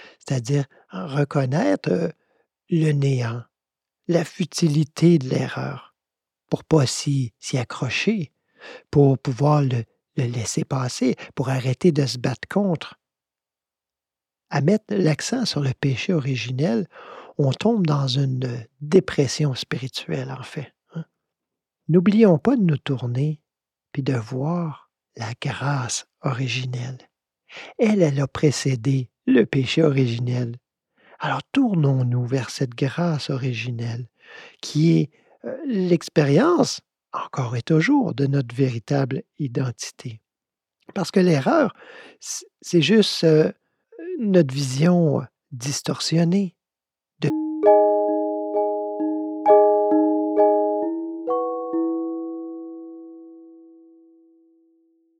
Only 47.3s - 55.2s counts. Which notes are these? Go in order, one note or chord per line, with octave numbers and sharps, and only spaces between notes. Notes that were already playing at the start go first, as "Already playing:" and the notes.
Already playing: D#4
G#4 D#5 G#5
D#4
G#4 D#5 G#5
D#4
G#4 D#5 G#5
D#4
G#4 D#5 G#5
E4
B4 F#5 C#6
E4